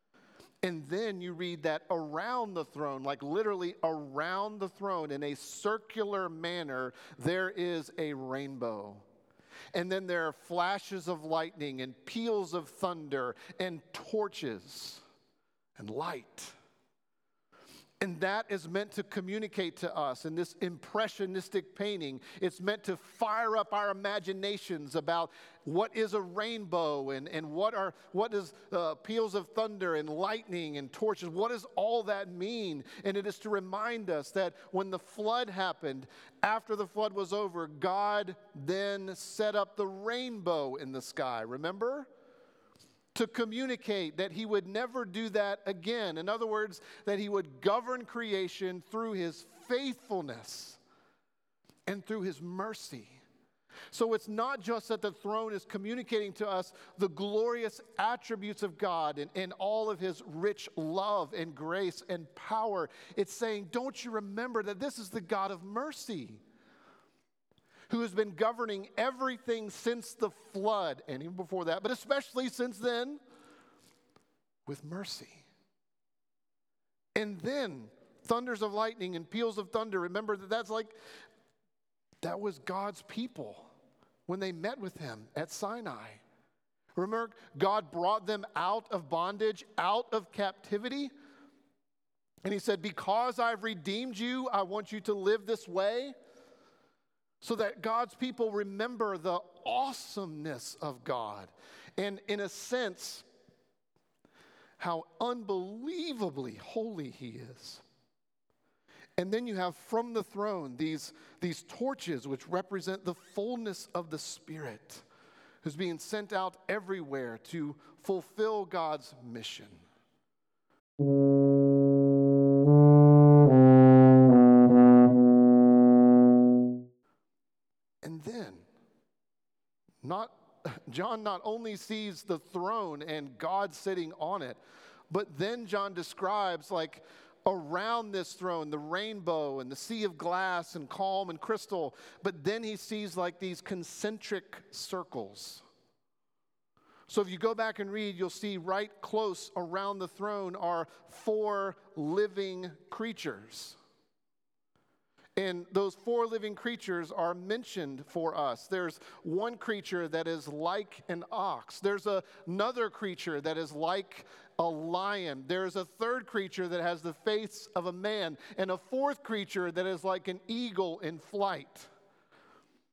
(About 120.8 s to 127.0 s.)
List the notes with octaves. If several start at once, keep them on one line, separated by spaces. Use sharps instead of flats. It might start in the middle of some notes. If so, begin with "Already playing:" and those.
C#3
D3
C3
B2
B2
B2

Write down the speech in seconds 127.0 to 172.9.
And then, not John not only sees the throne and God sitting on it, but then John describes like around this throne the rainbow and the sea of glass and calm and crystal, but then he sees like these concentric circles. So if you go back and read, you'll see right close around the throne are four living creatures. And those four living creatures are mentioned for us. There's one creature that is like an ox. There's a, another creature that is like a lion. There's a third creature that has the face of a man. And a fourth creature that is like an eagle in flight.